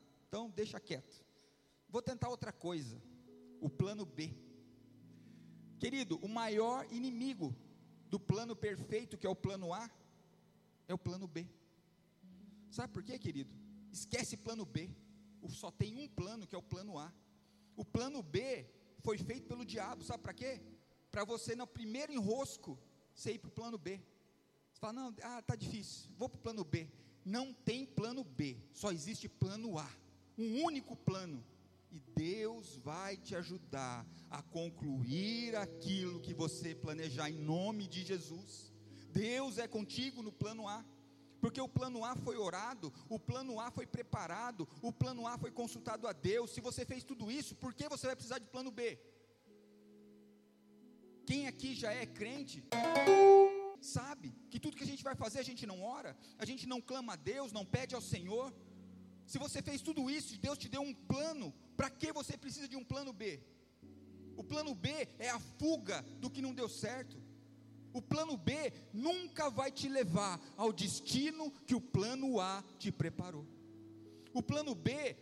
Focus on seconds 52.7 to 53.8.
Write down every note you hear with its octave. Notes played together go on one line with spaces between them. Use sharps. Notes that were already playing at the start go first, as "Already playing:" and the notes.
A#3
E4
C#4
G4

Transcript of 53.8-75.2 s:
sabe que tudo que a gente vai fazer a gente não ora, a gente não clama a Deus, não pede ao Senhor. Se você fez tudo isso, Deus te deu um plano, para que você precisa de um plano B? O plano B é a fuga do que não deu certo. O plano B nunca vai te levar ao destino que o plano A te preparou. O plano B